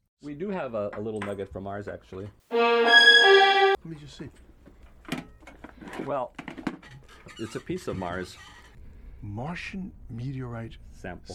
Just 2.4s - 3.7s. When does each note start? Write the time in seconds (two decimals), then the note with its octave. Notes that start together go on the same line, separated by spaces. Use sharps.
2.53 A#3
2.89 G#6
3.27 G4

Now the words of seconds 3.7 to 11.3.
Let me just see. Well, it's a piece of Mars. Martian meteorite sample.